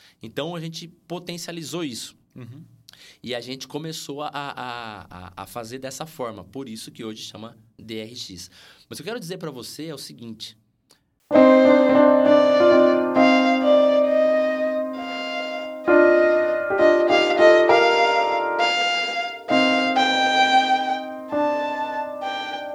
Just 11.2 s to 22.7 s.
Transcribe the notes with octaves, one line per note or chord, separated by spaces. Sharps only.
D4
C4 D#4 C5
D4
C4
D4
D4 D5
F4
C4 D#4
C4 D#4 F5
D5
D#5
F5
D4 F4 D#5
G4
D4 F4 D#5
D#4 G4 F5
F4 A4 D#5
G4 A#4 F5
F5
C4 D#4 F5
G5
D4 A5
G5